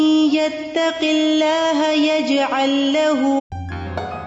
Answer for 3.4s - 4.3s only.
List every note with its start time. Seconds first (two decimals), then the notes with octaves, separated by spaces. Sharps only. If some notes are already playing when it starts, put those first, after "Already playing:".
3.52 F2 C#4 G5
3.69 D#2 F4 G#6
3.85 G#1 B2 F#3 C5
3.97 G#4 F#5
4.11 D#2 D#6 D#7